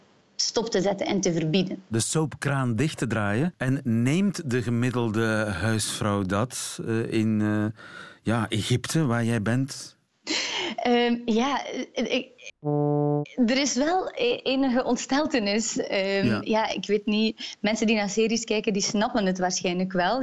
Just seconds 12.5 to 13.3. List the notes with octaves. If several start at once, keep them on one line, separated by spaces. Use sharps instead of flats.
D3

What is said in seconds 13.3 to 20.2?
er is wel e- enige ontsteltenis. Ehm, Ja. ja. ik weet niet. Mensen die naar series kijken, die snappen het waarschijnlijk wel.